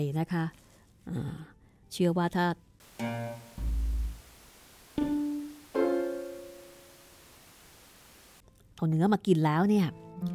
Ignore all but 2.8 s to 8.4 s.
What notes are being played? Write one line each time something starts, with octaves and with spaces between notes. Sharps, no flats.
A#2
A1 D2
D4
C#4 F4 A4 C5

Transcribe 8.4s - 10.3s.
เอาเนื้อมากินแล้วเนี่ย